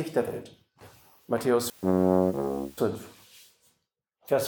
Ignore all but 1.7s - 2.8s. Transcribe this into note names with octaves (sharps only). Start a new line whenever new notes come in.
F#2
C#2